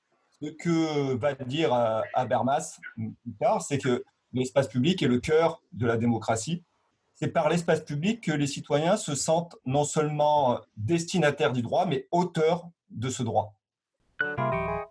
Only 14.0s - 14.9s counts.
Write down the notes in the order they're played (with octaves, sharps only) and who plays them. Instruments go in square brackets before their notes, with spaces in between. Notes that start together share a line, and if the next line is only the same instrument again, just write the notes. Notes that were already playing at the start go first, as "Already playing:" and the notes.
[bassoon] D3 [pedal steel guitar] F#3 F#6
[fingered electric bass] C3 [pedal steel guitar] G3 A#3 G#4 [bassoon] F4 [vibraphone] E5 B5 C6
[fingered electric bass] D1 E3 F#3 [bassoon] G4 [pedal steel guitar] D#5 G5 C#6
[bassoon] G#4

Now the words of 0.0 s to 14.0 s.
Ce que va dire Habermas plus tard, c'est que l'espace public est le cœur de la démocratie c'est par l'espace public que les citoyens se sentent non seulement destinataires du droit, mais auteurs de ce droit.